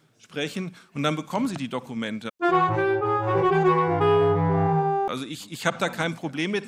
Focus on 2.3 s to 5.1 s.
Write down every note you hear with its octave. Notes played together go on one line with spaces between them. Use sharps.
F4
E3 F#4
A2
G4
A2
A2 G#4
A2
F#4
E3 G4
F#4
E3 G4
F#4
E3
F#4
G2 F4
E3 G#4
G2
E3
G2 G4
D#3